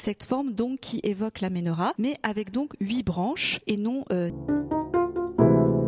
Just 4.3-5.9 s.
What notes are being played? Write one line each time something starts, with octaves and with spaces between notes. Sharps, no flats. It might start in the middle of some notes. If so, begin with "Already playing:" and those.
Already playing: D2 C#3 E3 A3
D4
D#4
F4
F4
D2 C3 E3 G#3 E4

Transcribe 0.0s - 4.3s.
cette forme donc qui évoque la menorah, mais avec donc huit branches et non euh,